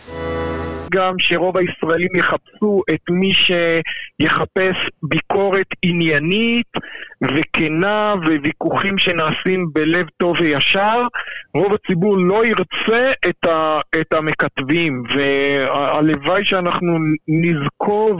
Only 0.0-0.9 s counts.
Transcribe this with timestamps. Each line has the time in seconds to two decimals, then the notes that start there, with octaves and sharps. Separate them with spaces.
0.09 E2 C#3 E3 B4